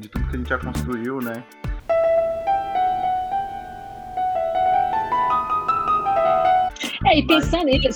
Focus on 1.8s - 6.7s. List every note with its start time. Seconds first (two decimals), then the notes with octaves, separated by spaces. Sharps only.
1.89 E5
2.04 E5
2.18 E5
2.47 G5
2.75 F#5
3.03 F#5
3.32 G5
4.17 F#5
4.35 E5
4.55 F#5
4.66 F#5
4.74 G5
4.93 A5
5.12 B5
5.30 D#6
5.50 D#6
5.68 E6
5.88 D#6
6.06 G5
6.16 E5
6.25 F#5
6.45 F#5